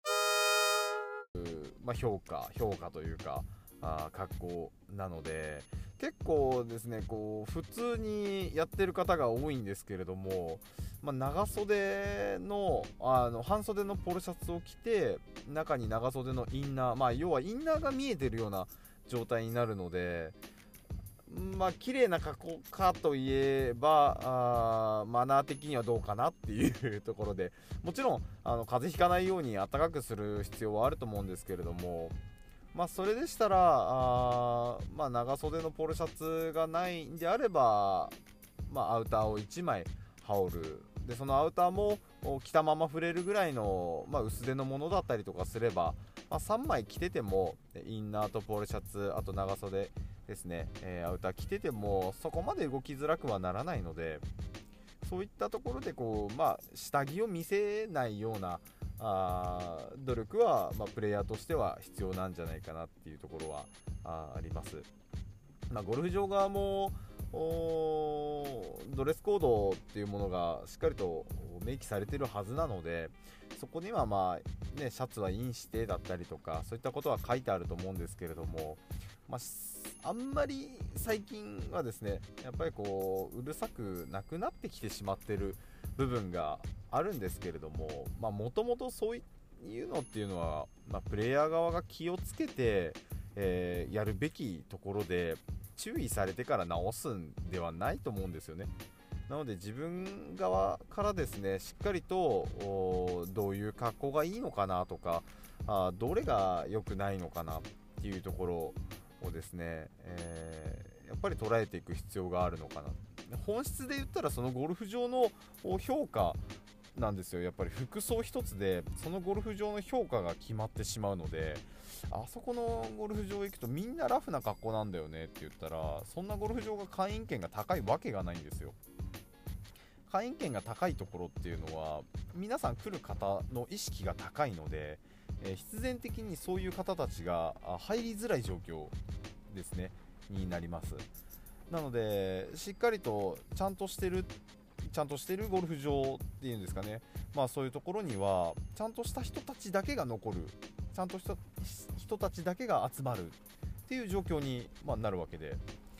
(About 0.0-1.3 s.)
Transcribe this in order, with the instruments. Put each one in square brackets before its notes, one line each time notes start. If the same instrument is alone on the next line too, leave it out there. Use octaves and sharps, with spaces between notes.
[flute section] G#4 B4 F6 [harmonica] D#5